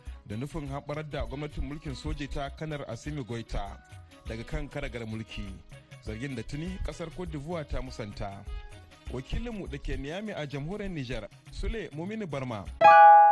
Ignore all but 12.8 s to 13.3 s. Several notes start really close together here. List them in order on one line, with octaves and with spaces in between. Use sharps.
E5 G#5 D6 F#6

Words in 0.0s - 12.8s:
da nufin haɓarar da gwamnatin mulkin soji ta kanar asimi goita daga kan karagar mulki zargin da tuni ƙasar cote d'ivoire ta musanta. Wakilinmu da ke niyami a jamhuriyar niger sule mumini barma